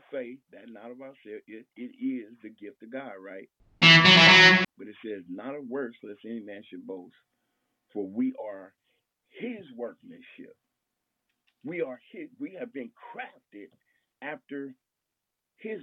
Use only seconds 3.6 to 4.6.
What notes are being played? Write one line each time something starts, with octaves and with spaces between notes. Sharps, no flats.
E3
F#3
E3
F#3